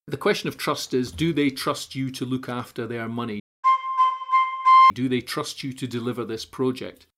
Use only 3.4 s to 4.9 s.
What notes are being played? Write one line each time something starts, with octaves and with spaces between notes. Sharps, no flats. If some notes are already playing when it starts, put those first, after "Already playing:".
C6
C6
C6
C6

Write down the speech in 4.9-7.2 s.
Do they trust you to deliver this project?